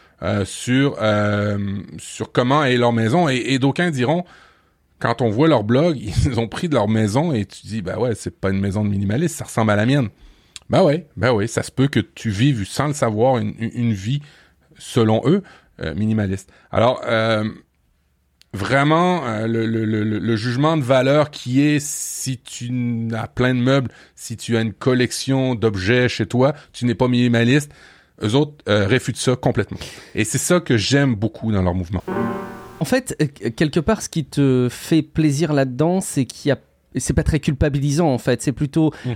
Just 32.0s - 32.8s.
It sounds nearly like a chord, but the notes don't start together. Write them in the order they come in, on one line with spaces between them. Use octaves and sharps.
F#3 A#2 G3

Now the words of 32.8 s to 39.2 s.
En fait, euh, quelque part, ce qui te fait plaisir là-dedans, c'est qu'il y a c'est pas très culpabilisant en fait, c'est plutôt mm.